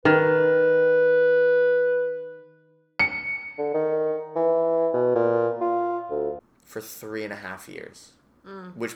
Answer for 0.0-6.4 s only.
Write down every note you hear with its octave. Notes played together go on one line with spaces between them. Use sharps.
D#3 B4
C#7
D3
D#3
E3
B2
A#2
F4
D2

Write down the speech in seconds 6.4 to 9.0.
for three and a half years Mm. which